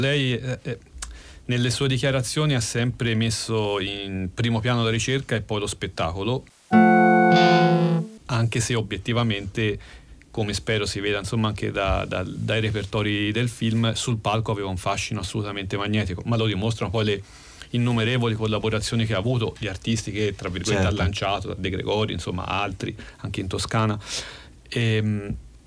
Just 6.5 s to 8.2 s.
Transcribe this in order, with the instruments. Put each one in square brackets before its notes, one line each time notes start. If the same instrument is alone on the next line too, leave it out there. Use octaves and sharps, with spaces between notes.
[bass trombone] F3 [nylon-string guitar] A3 [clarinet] F#5
[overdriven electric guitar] E3 F5